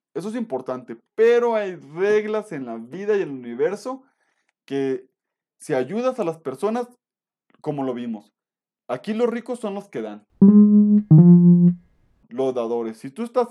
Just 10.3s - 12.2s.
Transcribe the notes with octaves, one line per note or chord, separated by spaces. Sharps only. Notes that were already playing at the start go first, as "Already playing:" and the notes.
G3
G#3
D#3
F3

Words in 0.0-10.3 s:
Eso es importante, pero hay reglas en la vida y en el universo que si ayudas a las personas, como lo vimos, aquí los ricos son los que dan,